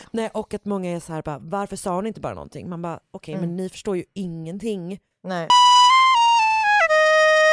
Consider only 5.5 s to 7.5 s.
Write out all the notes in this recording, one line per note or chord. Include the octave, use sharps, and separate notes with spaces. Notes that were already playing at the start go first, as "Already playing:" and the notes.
Already playing: B5
C6
A#5
A5
G#5
E5
D#5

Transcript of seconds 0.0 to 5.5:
Nej och att många är så här bara, varför sa hon inte bara någonting? Man bara, okej Mm. men ni förstår ju ingenting Nej.